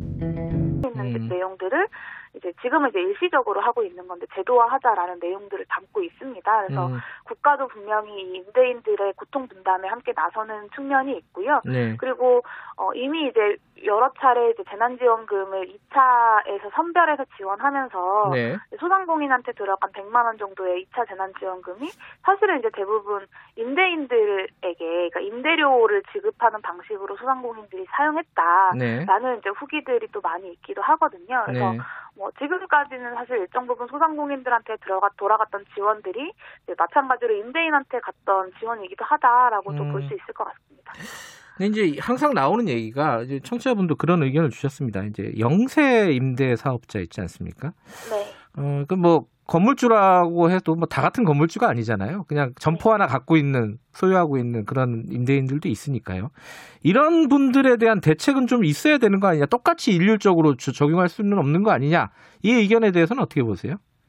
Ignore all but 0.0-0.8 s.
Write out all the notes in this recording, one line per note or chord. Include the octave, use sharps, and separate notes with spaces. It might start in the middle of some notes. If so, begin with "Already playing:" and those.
Already playing: F#1 E2
E3
E3
F#1 E2 C#3 E3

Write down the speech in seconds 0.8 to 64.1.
있는 음. 내용들을 이제 지금은 이제 일시적으로 하고 있는 건데 제도화하자라는 내용들을 담고 있습니다. 그래서 음. 국가도 분명히 이 임대인들의 고통 분담에 함께 나서는 측면이 있고요. 네. 그리고 어, 이미 이제 여러 차례 이제 재난지원금을 2차에서 선별해서 지원하면서 네. 소상공인한테 들어간 100만 원 정도의 2차 재난지원금이 사실은 이제 대부분 임 대인들에게 그러니까 임대료를 지급하는 방식으로 소상공인들이 사용했다라는 네. 이제 후기들이 또 많이 있기도 하거든요. 그래서 네. 뭐 지금까지는 사실 일정 부분 소상공인들한테 들어가 돌아갔던 지원들이 마찬가지로 임대인한테 갔던 지원이기도 하다라고도 음. 볼수 있을 것 같습니다. 근데 이제 항상 나오는 얘기가 이제 청취자분도 그런 의견을 주셨습니다. 이제 영세 임대 사업자 있지 않습니까? 네. 어, 그뭐 건물주라고 해도 뭐다 같은 건물주가 아니잖아요. 그냥 점포 하나 갖고 있는 소유하고 있는 그런 임대인들도 있으니까요. 이런 분들에 대한 대책은 좀 있어야 되는 거 아니냐? 똑같이 일률적으로 주- 적용할 수는 없는 거 아니냐? 이 의견에 대해서는 어떻게 보세요?